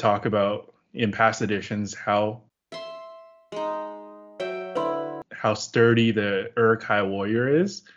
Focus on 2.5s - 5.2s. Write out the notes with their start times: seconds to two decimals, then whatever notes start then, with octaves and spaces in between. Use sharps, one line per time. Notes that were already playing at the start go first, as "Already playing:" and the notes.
2.72 E5 C6
3.52 G#3 D#4
4.40 F#3 C#5 E5 G5
4.75 D3 E4 B4 C6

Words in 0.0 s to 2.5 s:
talk about in past editions how